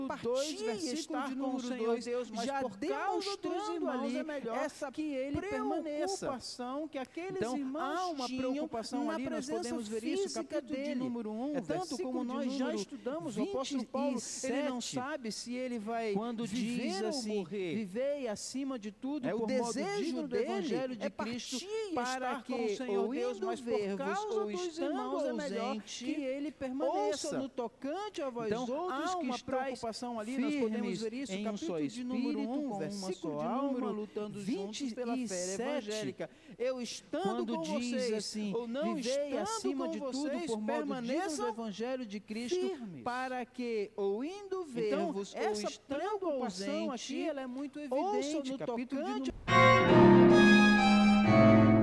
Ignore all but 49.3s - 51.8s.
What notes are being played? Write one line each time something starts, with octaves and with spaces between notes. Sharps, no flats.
A#2 F#4 C5 F5 A#6
C3 F3 G3 A#3 D4 D#4
G#3 G#5 D#6
G#3 G5 E6
A2 C3 D#4 E4 F#4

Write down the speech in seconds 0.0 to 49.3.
é partir 2, versículo de número 2, Deus, mas já por demonstrando ali é melhor essa que ele preocupação que aqueles então, irmãos há uma preocupação ali, nós podemos ver isso, capítulo de número 1, é tanto como nós já estudamos, o apóstolo Paulo, ele não sabe se ele vai quando diz assim, morrer. Viver acima de tudo é por o desejo do evangelho de é Cristo para que o Senhor ou Deus, mas por causa ou dos irmãos é melhor que ele permaneça no tocante a vós então, outros há uma que preocupação ali, nós podemos ver isso, em um só espírito, de número 1, um, versículo de número lutando 27, pela fé evangélica. Eu estando quando com diz vocês, assim, ou não vivei acima de tudo por permaneçam do evangelho de Cristo, firmes. para que ou indo ver-vos então, essa preocupação aqui ela é muito evidente, no tocante